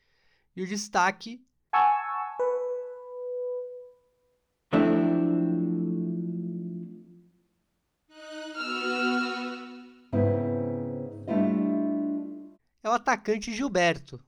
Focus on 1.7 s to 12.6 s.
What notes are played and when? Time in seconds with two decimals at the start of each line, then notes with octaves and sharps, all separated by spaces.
1.73 F#5 G#5 A5 C#6 E6
2.39 B4
4.73 F3 F#3 A3 C4 D4 E4
8.07 D#4 F#6
8.56 B3 F#4 B4 E6 F6
10.12 G#2 C#3 B3 C4 E4
11.28 G3 A3 D4 E4 F4 D#5